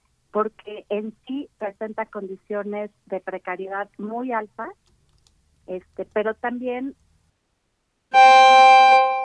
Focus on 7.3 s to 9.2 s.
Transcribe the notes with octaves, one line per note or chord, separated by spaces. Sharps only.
C5 G5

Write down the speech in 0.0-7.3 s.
porque en sí presenta condiciones de precariedad muy altas, este, pero también